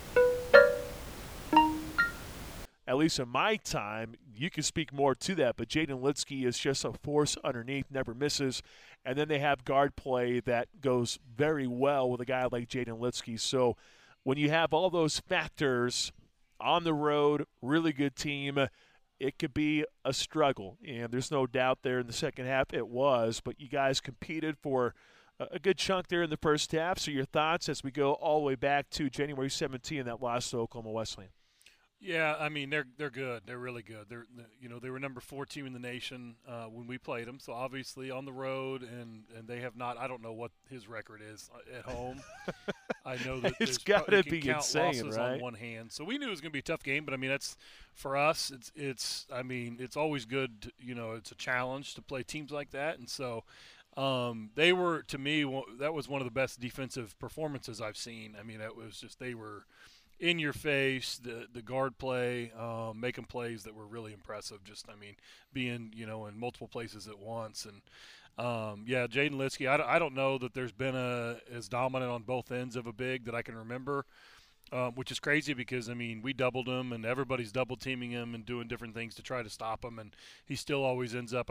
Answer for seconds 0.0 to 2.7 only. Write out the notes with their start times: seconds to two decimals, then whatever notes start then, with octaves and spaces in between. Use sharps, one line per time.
0.16 B4
0.54 B4 C#5 D5 F6 A#6
1.53 D#4 A#5
1.98 F6 A#6